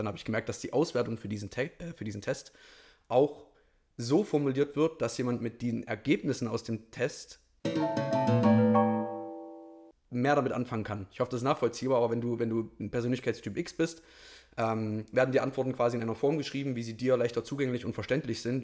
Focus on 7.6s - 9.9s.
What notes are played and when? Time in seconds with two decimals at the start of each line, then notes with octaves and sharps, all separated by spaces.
7.65 E3 C#5
7.75 D#3
7.80 E5 A5
7.97 C#3 C#5
8.11 C3 E5 A5
8.27 A#2 B4
8.43 A2 D5 G5 A#5 C#6
8.58 B4
8.74 D5 G5 A#5 C#6